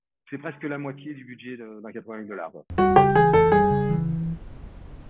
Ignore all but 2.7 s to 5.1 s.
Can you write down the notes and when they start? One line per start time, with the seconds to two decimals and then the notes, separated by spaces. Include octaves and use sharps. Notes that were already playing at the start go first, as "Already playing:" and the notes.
Already playing: F2
2.78 G3 F#4
2.96 C#3 G4
3.15 E3 G#4
3.33 F2 A4
3.52 G3 G#4
3.70 C#3
3.89 E3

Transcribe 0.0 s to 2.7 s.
c'est presque la moitié du budget d'un 80 000 dollars.